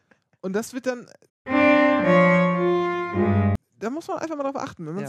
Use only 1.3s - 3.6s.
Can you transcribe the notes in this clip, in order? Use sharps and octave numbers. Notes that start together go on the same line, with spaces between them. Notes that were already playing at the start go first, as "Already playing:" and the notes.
C4 D4
F3 C#5
F4
G2 G#3